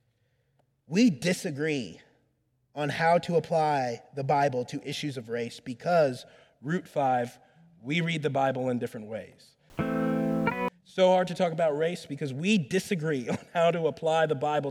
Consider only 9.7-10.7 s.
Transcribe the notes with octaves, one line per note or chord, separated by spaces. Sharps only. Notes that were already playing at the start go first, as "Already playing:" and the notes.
E3 A3 C4
A#4
F#3 B3 B4